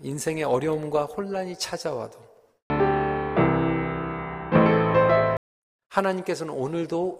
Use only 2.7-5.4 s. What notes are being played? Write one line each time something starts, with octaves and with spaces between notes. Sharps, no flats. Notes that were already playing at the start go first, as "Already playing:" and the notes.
Already playing: D2 D3 A4
G4
C2 C3 E3
A1 A2 E3 C5
A4
C5
E5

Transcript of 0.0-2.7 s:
인생의 어려움과 혼란이 찾아와도